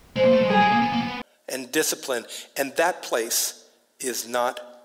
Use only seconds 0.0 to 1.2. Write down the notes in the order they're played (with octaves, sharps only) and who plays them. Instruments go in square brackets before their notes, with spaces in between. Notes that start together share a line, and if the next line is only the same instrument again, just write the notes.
[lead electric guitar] G#3 [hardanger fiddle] C5
[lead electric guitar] A#3
A3
G#3
[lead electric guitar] G3 [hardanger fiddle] G#4
[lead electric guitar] G#3
A#3
B3
A#3
B3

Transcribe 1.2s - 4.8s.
and discipline. And that place is not